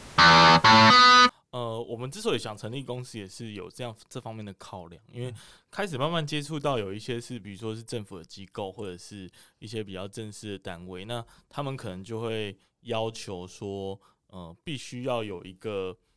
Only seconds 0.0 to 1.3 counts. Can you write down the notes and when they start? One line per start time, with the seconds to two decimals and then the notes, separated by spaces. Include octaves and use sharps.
0.19 E2
0.64 A2
0.90 B3